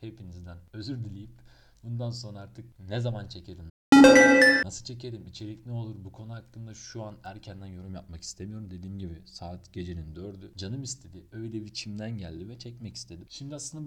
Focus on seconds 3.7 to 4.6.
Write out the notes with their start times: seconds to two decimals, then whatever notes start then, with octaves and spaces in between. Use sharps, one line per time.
3.92 C#4
4.04 C5
4.15 B6
4.42 A6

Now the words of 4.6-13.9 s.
nasıl çekerim, içerik ne olur bu konu hakkında şu an erkenden yorum yapmak istemiyorum. Dediğim gibi saat gecenin dördü. Canım istedi. Öyle bir çimden geldi ve çekmek istedim. Şimdi aslında